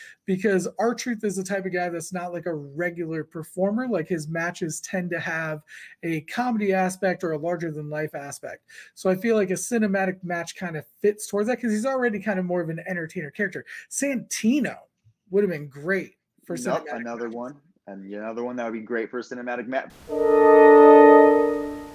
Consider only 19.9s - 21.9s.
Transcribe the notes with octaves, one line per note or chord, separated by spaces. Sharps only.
D4 A4 A#4 D#5